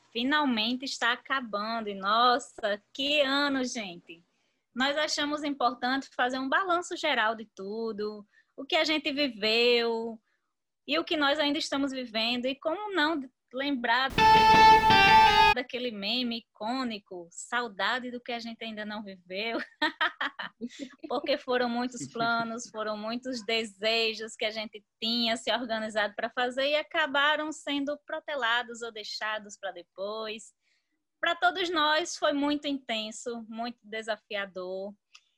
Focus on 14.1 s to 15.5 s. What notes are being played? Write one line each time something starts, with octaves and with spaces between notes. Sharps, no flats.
A4
A4
A4
G4
A4
G#4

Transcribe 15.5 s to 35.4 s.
daquele meme icônico, saudade do que a gente ainda não viveu, porque foram muitos planos, foram muitos desejos que a gente tinha se organizado para fazer e acabaram sendo protelados ou deixados para depois. Para todos nós foi muito intenso, muito desafiador,